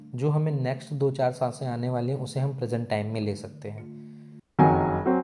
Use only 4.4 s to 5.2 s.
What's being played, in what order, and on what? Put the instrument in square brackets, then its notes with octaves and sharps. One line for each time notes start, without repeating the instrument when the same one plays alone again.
[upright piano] F#1 F2 D#3 F#3 G#5
F#3 C4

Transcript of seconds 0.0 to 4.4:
जो हमें नेक्स्ट दो चार साँसें आने वाली हैं, उसे हम प्रेजेंट टाइम में ले सकते हैं।